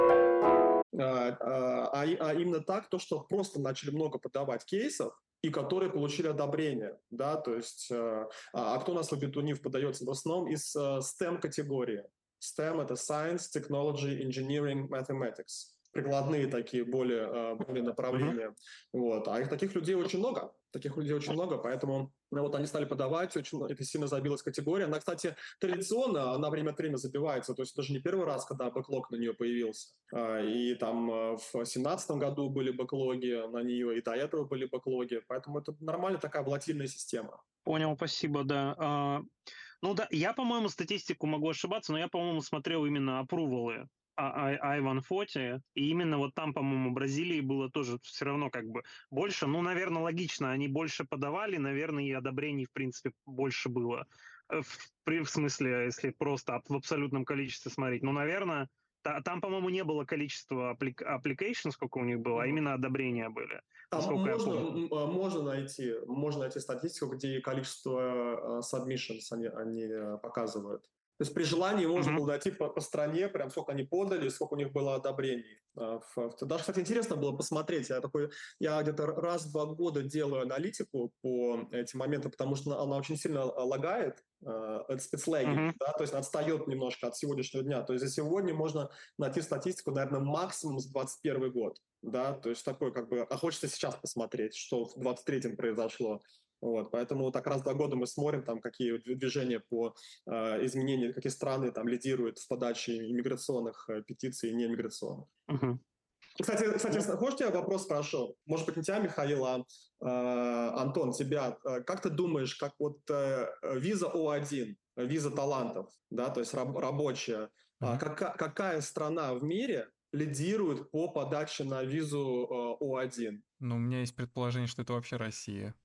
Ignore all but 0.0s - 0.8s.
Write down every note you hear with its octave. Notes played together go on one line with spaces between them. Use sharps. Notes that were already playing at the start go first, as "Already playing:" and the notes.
Already playing: A#3 F4 B4 C#5
F5 G5
G#3 B3 E4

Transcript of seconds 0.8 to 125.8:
А, а именно так, то, что просто начали много подавать кейсов, и которые получили одобрение, да, то есть, э, а, а кто у нас в Абитунив подается? В основном из э, STEM-категории. STEM— это Science, Technology, Engineering, Mathematics прикладные такие более, э, более направления. Uh-huh. Вот. А их, таких людей очень много. Таких людей очень много, поэтому ну, вот они стали подавать, очень, это сильно забилась категория. Она, кстати, традиционно, она время от времени забивается, то есть даже не первый раз, когда бэклог на нее появился. А, и там э, в 2017 году были бэклоги на нее, и до этого были бэклоги, поэтому это нормальная такая волатильная система. Понял, спасибо, да. А, ну да, я, по-моему, статистику могу ошибаться, но я, по-моему, смотрел именно опрувалы Айван Фоти, и именно вот там, по-моему, Бразилии было тоже все равно как бы больше, ну, наверное, логично, они больше подавали, наверное, и одобрений, в принципе, больше было. Э, в, в смысле, если просто в абсолютном количестве смотреть, ну, наверное, там, по-моему, не было количества application, сколько у них было, а именно одобрения были. Там можно, а, можно, найти, можно найти статистику, где количество uh, submissions они, они э, показывают. То есть при желании можно mm-hmm. было найти по, по стране, прям сколько они подали, сколько у них было одобрений. А, даже, кстати, интересно было посмотреть. Я такой, я где-то раз в два года делаю аналитику по этим моментам, потому что она очень сильно лагает, uh, it's, it's lagging, mm-hmm. да, то есть отстает немножко от сегодняшнего дня. То есть за сегодня можно найти статистику, наверное, максимум с 21 год, да, то есть такой как бы, а хочется сейчас посмотреть, что в 23-м произошло. Вот, поэтому так раз в два года мы смотрим, там, какие движения по э, изменению, какие страны там лидируют в подаче иммиграционных э, петиций и неиммиграционных. Uh-huh. Кстати, кстати, хочешь я вопрос спрошу? Может быть, не тебя, Михаил, а э, Антон, тебя. Э, как ты думаешь, как вот э, виза О1, виза талантов, да, то есть раб, рабочая, uh-huh. как, какая страна в мире лидирует по подаче на визу э, О1? Ну, у меня есть предположение, что это вообще Россия.